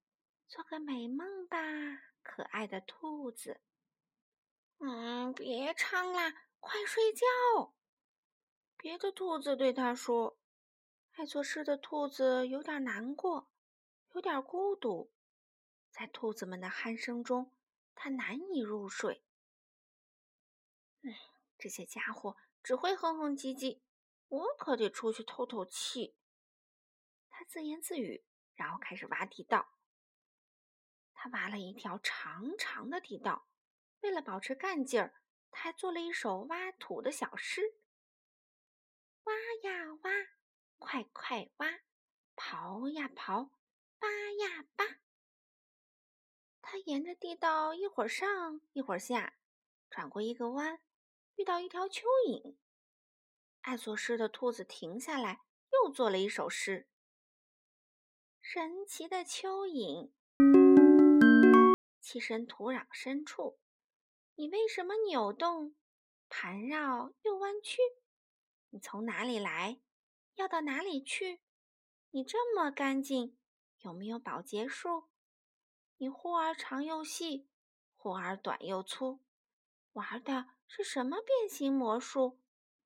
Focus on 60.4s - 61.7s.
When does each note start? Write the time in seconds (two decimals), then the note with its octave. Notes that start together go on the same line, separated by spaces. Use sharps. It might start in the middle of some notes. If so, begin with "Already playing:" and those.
Already playing: C#4
60.54 F#4
60.77 D4
60.99 D4
61.21 A#3 G6
61.43 F#4
61.54 C#6